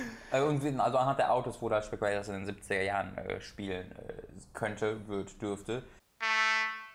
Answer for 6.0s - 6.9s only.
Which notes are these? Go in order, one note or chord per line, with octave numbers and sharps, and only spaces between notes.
A3